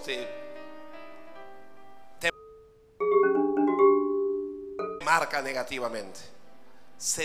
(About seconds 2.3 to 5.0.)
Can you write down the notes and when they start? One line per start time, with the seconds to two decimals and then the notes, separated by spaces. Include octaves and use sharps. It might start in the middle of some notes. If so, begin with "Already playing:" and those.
Already playing: A4
3.00 G#4
3.12 G4
3.23 C#4
3.35 D4
3.57 D4
3.68 F#4
3.79 G4
4.79 A4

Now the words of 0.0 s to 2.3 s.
te, te